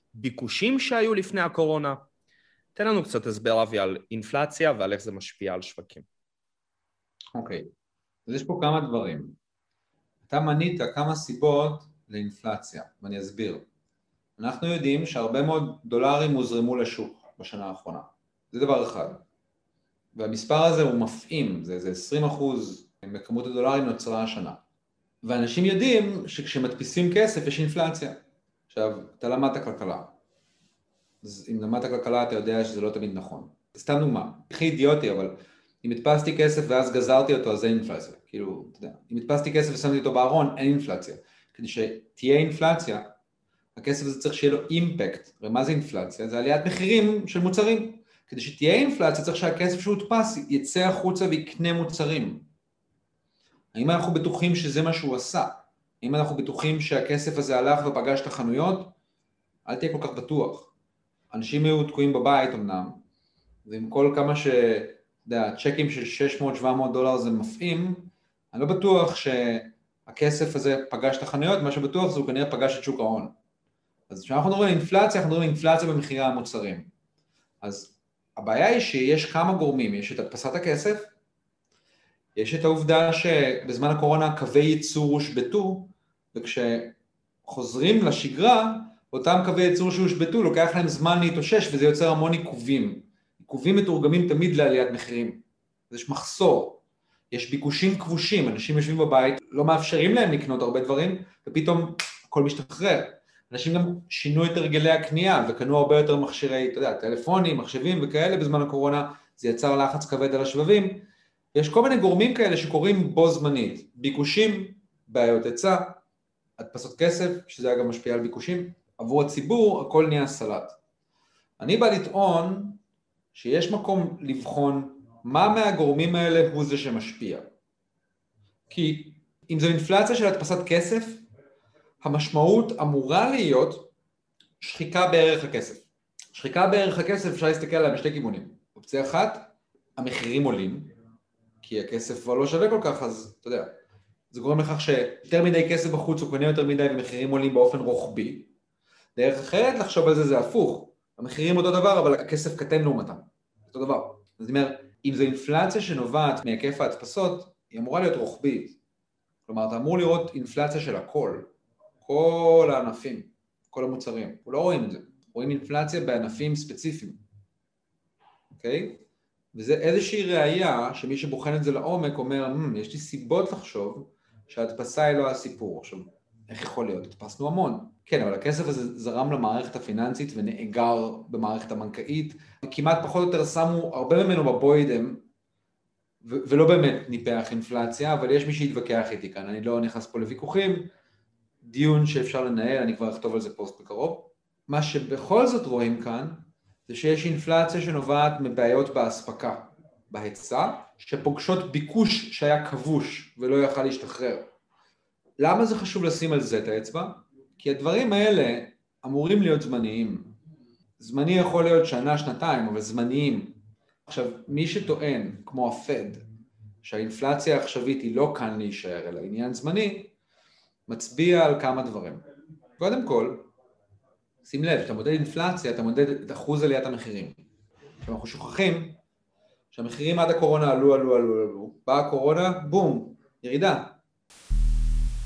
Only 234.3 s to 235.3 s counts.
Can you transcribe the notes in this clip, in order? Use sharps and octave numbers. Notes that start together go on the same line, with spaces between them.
D#1